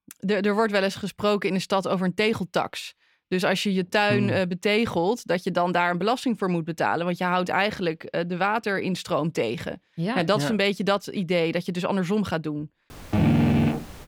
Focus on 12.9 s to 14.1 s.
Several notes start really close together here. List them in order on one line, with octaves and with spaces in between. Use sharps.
G#2 E2 D3 A#3